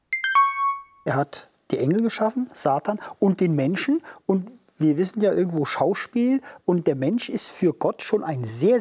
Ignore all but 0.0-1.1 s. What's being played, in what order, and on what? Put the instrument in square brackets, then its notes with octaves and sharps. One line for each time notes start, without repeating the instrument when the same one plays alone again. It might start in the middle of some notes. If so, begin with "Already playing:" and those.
[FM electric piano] C7
G6
C#6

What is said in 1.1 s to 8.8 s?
Er hat die Engel geschaffen, Satan und den Menschen. Und wir wissen ja irgendwo Schauspiel und der Mensch ist für Gott schon ein sehr,